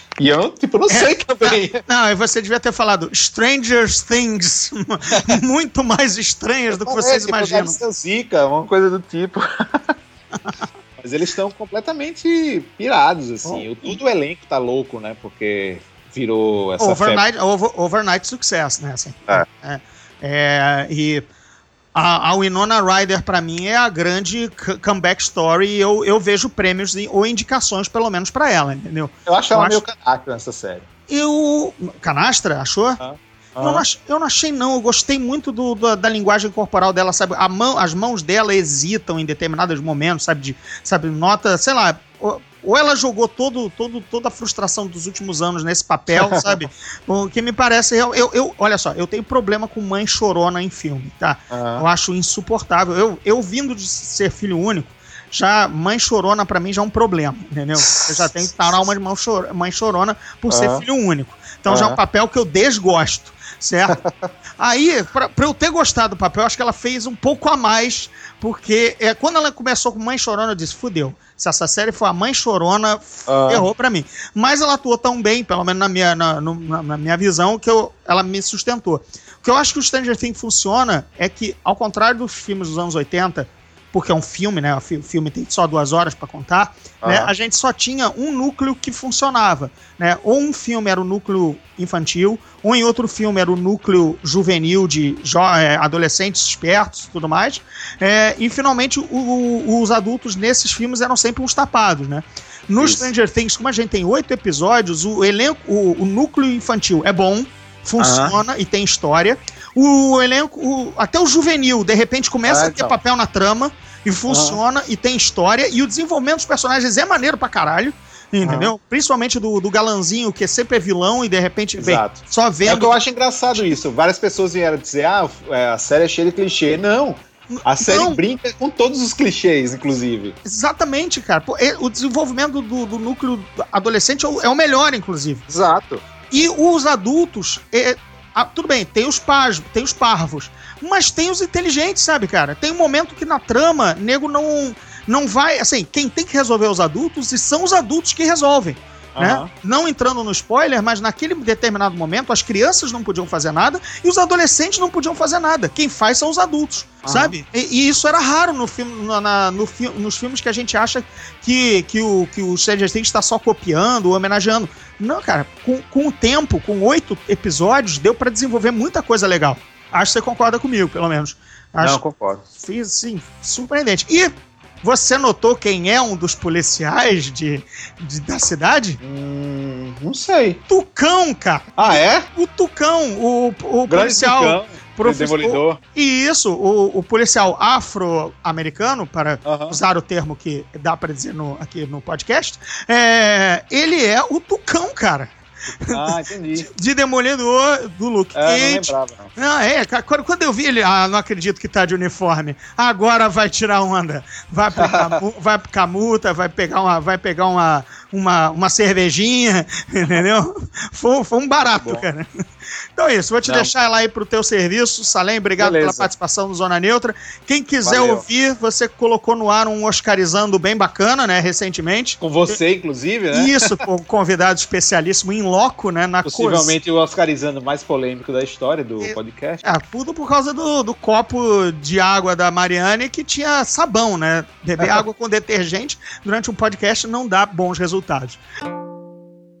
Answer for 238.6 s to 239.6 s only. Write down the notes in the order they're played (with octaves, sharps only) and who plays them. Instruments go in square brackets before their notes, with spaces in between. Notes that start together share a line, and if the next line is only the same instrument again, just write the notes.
[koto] F3 D4